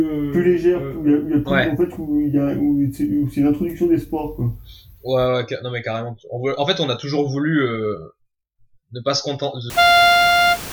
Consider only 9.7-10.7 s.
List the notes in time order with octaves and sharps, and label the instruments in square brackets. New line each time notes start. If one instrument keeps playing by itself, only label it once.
[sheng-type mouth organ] F5